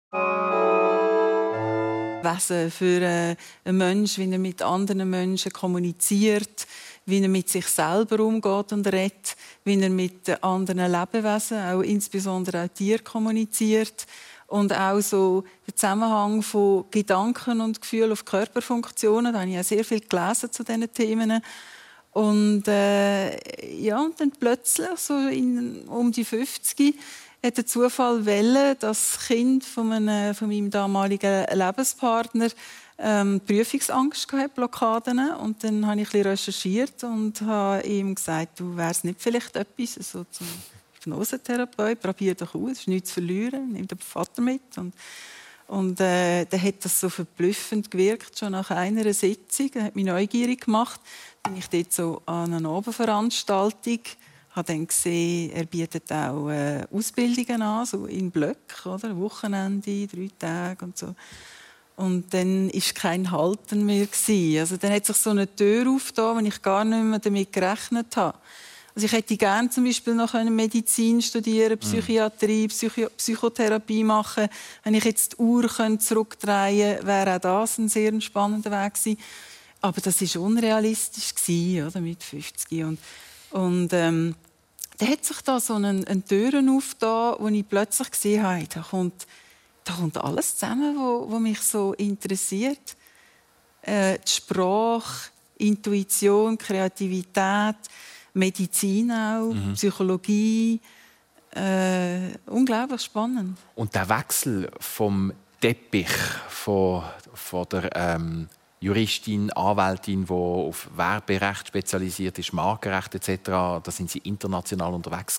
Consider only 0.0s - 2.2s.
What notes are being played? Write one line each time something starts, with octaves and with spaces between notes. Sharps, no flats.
F#3 G#3 C#4 D#6
G3 E4 A4
A2 F5 A5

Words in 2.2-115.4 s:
Wesen, für äh, einen Mensch, wie er mit anderen Menschen kommuniziert, wie er mit sich selber umgeht und redet, wie er mit anderen Lebewesen, auch insbesondere auch Tieren kommuniziert und auch so der Zusammenhang von Gedanken und Gefühlen auf Körperfunktionen. Da habe ich auch sehr viel gelesen zu diesen Themen. Und äh, ja, und dann plötzlich, so in, um die 50, hat der Zufall wählen, dass das Kind von, einem, von meinem damaligen Lebenspartner ähm, Prüfungsangst gehabt, Blockaden. Und dann habe ich ein recherchiert und habe ihm gesagt, du wärst nicht vielleicht etwas so zum Hypnosetherapeut, probier doch aus, es ist nichts zu verlieren, nimm den Vater mit. Und, und äh, dann hat das so verblüffend gewirkt, schon nach einer Sitzung. Er hat mich neugierig gemacht. Dann bin ich dort so an einer Abendveranstaltung habe dann gesehen, er bietet auch äh, Ausbildungen an, so in Blöcken, oder? Wochenende, drei Tage und so. Und dann ist kein Halten mehr gewesen. Also dann hat sich so eine Tür aufgetan, wenn ich gar nicht mehr damit gerechnet habe. Also ich hätte gerne zum Beispiel noch Medizin studieren, Psychiatrie, Psycho Psychotherapie machen. Wenn ich jetzt die Uhr zurückdrehen könnte, wäre auch das ein sehr spannender Weg gewesen. Aber das war unrealistisch gewesen, oder mit 50 und und ähm, da hat sich da so eine, eine Türen aufgetan, wo ich plötzlich gesehen habe, da kommt, da kommt alles zusammen, was mich so interessiert. äh, die Sprache, Intuition, Kreativität, Medizin auch, mhm. Psychologie. Äh, unglaublich spannend. Und der Wechsel vom Teppich von, von der ähm, Juristin, Anwältin, die auf Werberecht spezialisiert ist, Markenrecht etc. Da sind sie international unterwegs